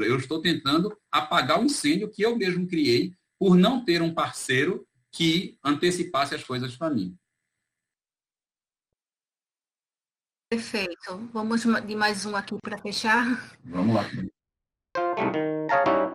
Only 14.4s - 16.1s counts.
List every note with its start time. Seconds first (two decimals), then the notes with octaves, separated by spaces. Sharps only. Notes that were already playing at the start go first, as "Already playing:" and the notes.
14.95 F4 C5
15.17 C2 G#2 G3 A3
15.34 D#3
15.69 G#4 C#5 F5 A5 A#5
15.86 G3 C#4 D#4 E4 F#4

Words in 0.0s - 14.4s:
Eu estou tentando apagar o incêndio que eu mesmo criei por não ter um parceiro que antecipasse as coisas para mim. Perfeito. Vamos de mais um aqui para fechar. Vamos lá.